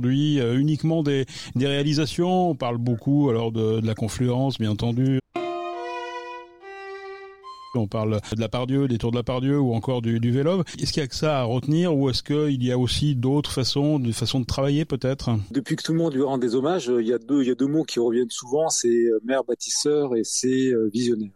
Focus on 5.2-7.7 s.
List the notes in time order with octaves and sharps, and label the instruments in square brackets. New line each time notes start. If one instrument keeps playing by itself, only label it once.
[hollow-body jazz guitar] F4 [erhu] D#5
[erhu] B4
G4
C6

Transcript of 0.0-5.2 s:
Uniquement des, des, réalisations. On parle beaucoup alors de, de, la confluence, bien entendu.